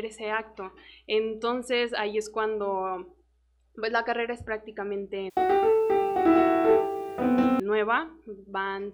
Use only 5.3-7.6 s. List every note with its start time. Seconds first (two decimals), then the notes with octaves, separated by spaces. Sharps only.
5.37 F#4
5.49 G4
5.63 A4
5.90 G4
6.16 F#4
6.25 E4
6.36 F#4
6.64 A4
6.69 G4
7.18 B3
7.22 C4
7.38 C4